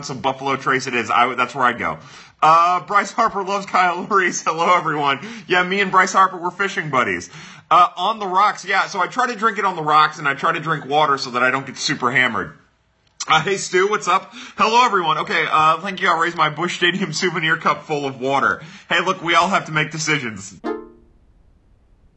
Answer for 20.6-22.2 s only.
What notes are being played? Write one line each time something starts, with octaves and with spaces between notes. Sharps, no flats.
A#3 D#4 F4 G#4 A4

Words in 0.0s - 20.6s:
so Buffalo Trace it is. I, that's where I'd go. Uh, Bryce Harper loves Kyle Reese. Hello, everyone. Yeah, me and Bryce Harper were fishing buddies. Uh, on the rocks, yeah, so I try to drink it on the rocks, and I try to drink water so that I don't get super hammered. Uh, hey Stu, what's up? Hello everyone. Okay, uh, thank you. I'll raise my Busch Stadium souvenir cup full of water. Hey, look, we all have to make decisions.